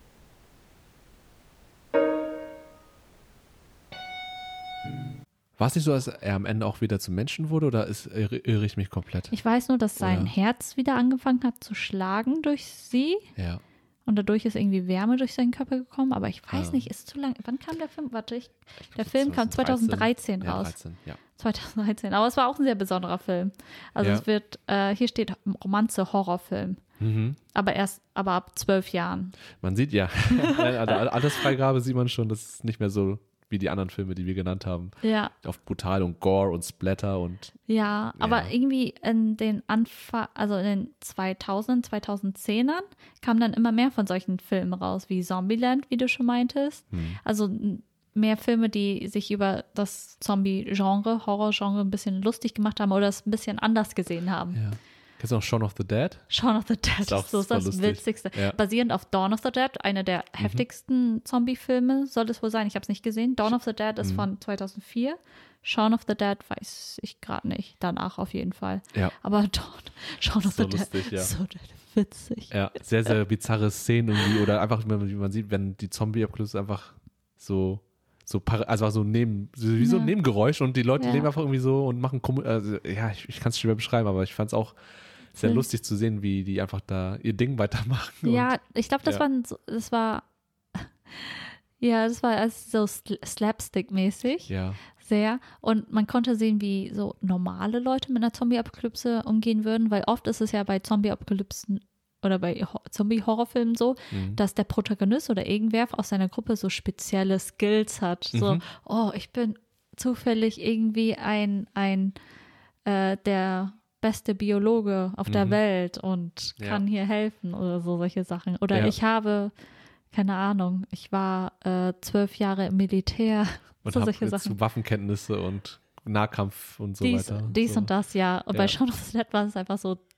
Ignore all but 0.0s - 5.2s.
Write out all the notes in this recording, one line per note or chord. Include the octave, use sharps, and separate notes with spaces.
D#4 A#4 C#5
F#5
G#2 B2 D3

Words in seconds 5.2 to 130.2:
War es nicht so, dass er am Ende auch wieder zum Menschen wurde oder ist, irre, irre ich mich komplett? Ich weiß nur, dass sein Oder- Herz wieder angefangen hat zu schlagen durch sie ja. Und dadurch ist irgendwie Wärme durch seinen Körper gekommen, aber ich weiß Ah. nicht, ist zu lang. Wann kam der Film? Warte, ich, der Film kam 2013 ja, raus. 13, ja. 2013. Aber es war auch ein sehr besonderer Film. Also Ja. es wird, äh, hier steht Romanze-Horrorfilm. Mhm. Aber erst, aber ab zwölf Jahren. Man sieht ja, also alles Freigabe sieht man schon, das ist nicht mehr so wie die anderen Filme, die wir genannt haben. Ja, Auf brutal und Gore und Splatter und ja. Aber Ja. irgendwie in den Anfang, also in den 2000, 2010ern kamen dann immer mehr von solchen Filmen raus, wie Zombieland, wie du schon meintest. Hm. Also mehr Filme, die sich über das Zombie-Genre, Horror-Genre ein bisschen lustig gemacht haben oder es ein bisschen anders gesehen haben. ja. Kennst du noch Shaun of the Dead? Shaun of the Dead Ist auch ist so das lustig. Witzigste. Ja. Basierend auf Dawn of the Dead, einer der heftigsten Zombie-Filme soll es wohl sein. Ich habe es nicht gesehen. Dawn of the Dead Mhm. ist von 2004. Shaun of the Dead weiß ich gerade nicht. Danach auf jeden Fall. Ja. Aber Dawn, Shaun of So the Dead lustig, ja. so witzig. Ja, sehr, sehr bizarre Szenen irgendwie oder einfach, wie man, sieht, wenn die Zombie-Apokalypse einfach so, so, also so neben, wie so ein Ja. Nebengeräusch und die Leute Ja. leben einfach irgendwie so und machen, also, ja, ich, ich kann es schwer beschreiben, aber ich fand es auch sehr Hm. lustig zu sehen, wie die einfach da ihr Ding weitermachen. Ja, ich glaube, das ja. war, ein so- das war, ja, das war also so sl- slapstick-mäßig. Ja, Sehr. Und man konnte sehen, wie so normale Leute mit einer Zombie-Apokalypse umgehen würden, weil oft ist es ja bei Zombie-Apokalypsen oder bei Ho- Zombie-Horrorfilmen so, Mhm. dass der Protagonist oder irgendwer aus seiner Gruppe so spezielle Skills hat. So, Mhm. oh, ich bin zufällig irgendwie ein, ein äh, der beste Biologe auf der Mhm. Welt und Ja. kann hier helfen oder so solche Sachen. Oder Ja. ich habe, keine Ahnung, ich war äh, zwölf Jahre im Militär. und so hab solche Sachen. Waffenkenntnisse und Nahkampf und so dies, weiter. dies so. und das, ja. Und Ja. bei Shaun of the Dead war es einfach so,